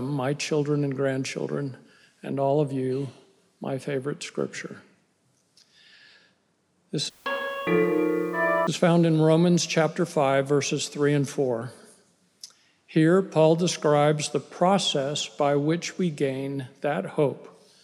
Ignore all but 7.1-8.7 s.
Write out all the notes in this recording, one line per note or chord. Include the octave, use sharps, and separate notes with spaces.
C#5
F3 D#4 A4 A#4 B6 D7
E4 D5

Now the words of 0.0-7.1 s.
my children and grandchildren, and all of you, my favorite scripture. This